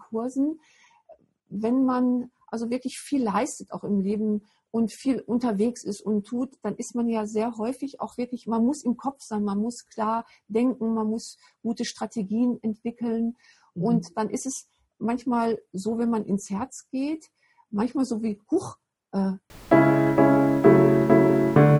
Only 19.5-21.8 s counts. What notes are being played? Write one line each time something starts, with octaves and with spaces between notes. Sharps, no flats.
C#3 G#3 C#4 E4
C#3 G#3 C#4 E4
C#3 F#3 A3 E4
C#3 F#3 A3 E4
D3 A3 D4